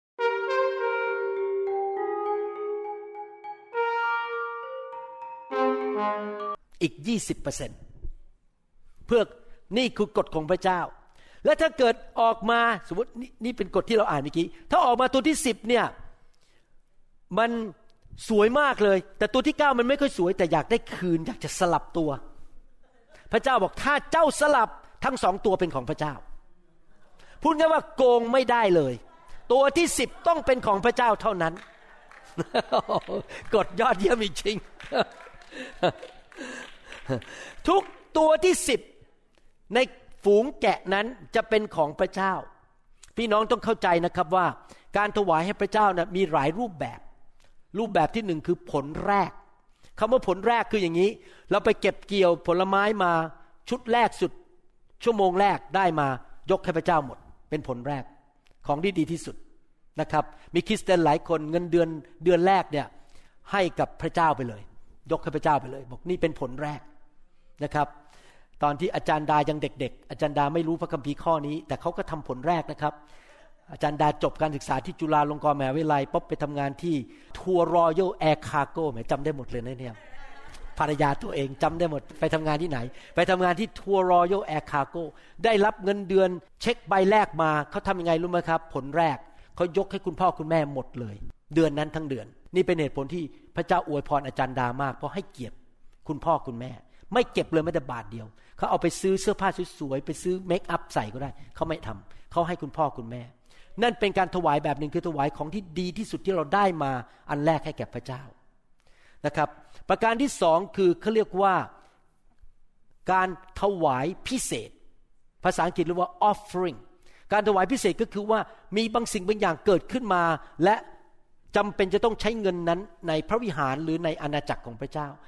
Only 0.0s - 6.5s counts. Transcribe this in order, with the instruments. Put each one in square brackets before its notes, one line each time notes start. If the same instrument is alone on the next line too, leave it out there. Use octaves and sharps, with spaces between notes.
[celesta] G4 [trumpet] A#4
[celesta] G4 [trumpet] C5
[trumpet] A#4 [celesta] C5
[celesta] G4
G4
G5
[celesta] F4 [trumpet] G#4
[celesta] G#5
G#4
G#5
G#5
G#5
[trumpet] A#4 [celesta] A#5
[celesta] D6
D6
C5
A#5
A#5
[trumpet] C4 [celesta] G#4
[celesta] G#4
[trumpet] G#3
[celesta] D#5
D6